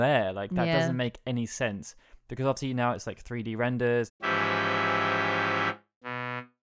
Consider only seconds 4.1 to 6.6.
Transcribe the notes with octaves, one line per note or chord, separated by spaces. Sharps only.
G#2 E3 F3 C#4 G4 E5
B2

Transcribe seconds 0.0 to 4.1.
there? Like that Yeah. doesn't make any sense because obviously now it's like 3D renders